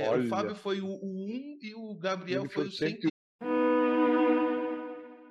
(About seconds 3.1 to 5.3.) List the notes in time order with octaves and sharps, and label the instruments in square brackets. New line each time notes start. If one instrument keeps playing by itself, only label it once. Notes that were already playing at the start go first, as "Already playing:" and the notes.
[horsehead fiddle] B3 D#4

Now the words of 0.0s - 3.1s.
É, o Fábio foi o, o 1 e o Gabriel foi, foi o 101.